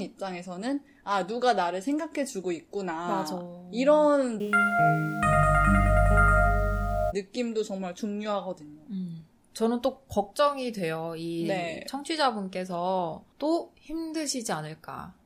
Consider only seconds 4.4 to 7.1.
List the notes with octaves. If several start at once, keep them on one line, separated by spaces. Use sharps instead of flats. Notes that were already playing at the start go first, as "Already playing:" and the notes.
Already playing: G#3
F5
D#3
G1 D#5
F5
D#5
F5
G2 D#5
F5
D#5
F5
G#3 D#5
F5
D#5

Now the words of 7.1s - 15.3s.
느낌도 정말 중요하거든요. 음. 저는 또 걱정이 돼요. 이 네. 청취자분께서 또 힘드시지 않을까.